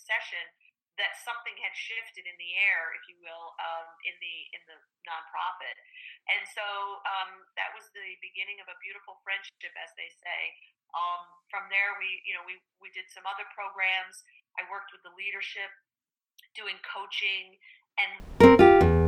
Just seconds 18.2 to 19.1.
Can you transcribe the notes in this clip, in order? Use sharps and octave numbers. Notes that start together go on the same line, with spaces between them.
C4 A#4
F4 G4
E2